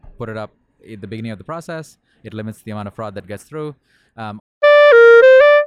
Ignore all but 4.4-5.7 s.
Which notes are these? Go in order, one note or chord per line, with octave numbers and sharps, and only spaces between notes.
D5
A#4
C5
D5